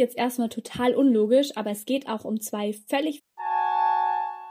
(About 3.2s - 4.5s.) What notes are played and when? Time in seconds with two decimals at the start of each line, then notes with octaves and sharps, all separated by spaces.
3.41 F#4 G#5 A5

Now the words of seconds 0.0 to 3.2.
jetzt erstmal total unlogisch, aber es geht auch um zwei völlig